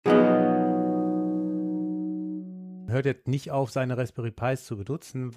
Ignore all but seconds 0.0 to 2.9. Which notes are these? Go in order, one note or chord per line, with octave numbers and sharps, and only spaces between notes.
B2 F3 F#3 B3 D#4 G#4 D#5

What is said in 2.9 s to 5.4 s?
hört jetzt nicht auf, seine Raspberry Pis zu benutzen,